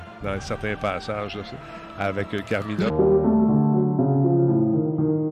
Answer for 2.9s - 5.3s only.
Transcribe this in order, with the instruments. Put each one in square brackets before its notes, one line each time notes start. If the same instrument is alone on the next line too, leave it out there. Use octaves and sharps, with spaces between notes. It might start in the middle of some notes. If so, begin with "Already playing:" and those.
Already playing: [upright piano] D#2
G3
A3
D3
F#3
C#3
F3
A2
D#3
D#3